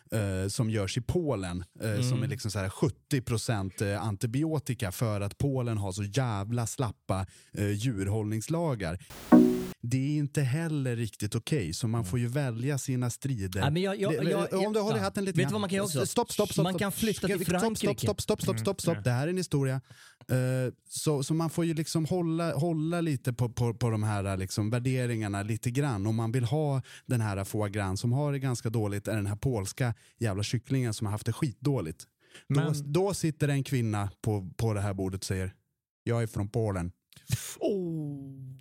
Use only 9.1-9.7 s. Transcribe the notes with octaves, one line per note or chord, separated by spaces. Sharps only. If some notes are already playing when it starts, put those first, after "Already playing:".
C#3 F#3 B3 D#4 F#4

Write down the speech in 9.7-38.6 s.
Det är inte heller riktigt okej, så man får ju välja sina strider. Ja, men jag- jag- Det- jag- om du håller ja. hatten lite Vet du vad man kan göra också? Stopp, stopp, stopp. Man kan flytta till Stopp, Stopp, Frankrike. stopp, stopp, stopp, stopp, stopp. Det här är en historia. Eh, så, så man får ju liksom hålla, hålla lite på, på, på de här liksom värderingarna lite grann. Om man vill ha den här foie gras som har det ganska dåligt, är den här polska jävla kycklingen som har haft det skitdåligt. Då, Men- då sitter en kvinna på, på det här bordet och säger jag är från Polen. Oh.